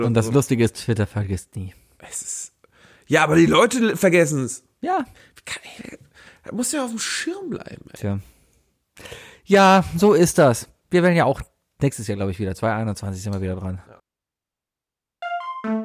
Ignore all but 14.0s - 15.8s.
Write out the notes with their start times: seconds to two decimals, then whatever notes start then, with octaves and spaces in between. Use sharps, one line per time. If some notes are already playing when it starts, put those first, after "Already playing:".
15.22 F5
15.40 C6
15.64 A3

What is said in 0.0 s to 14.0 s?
und das so. Lustige ist, Twitter vergisst nie. Es ist, ja, aber die Leute vergessen es. Ja, Er muss ja auf dem Schirm bleiben. Ey. Tja. Ja, so ist das. Wir werden ja auch nächstes Jahr, glaube ich, wieder. 2021 sind wir wieder dran.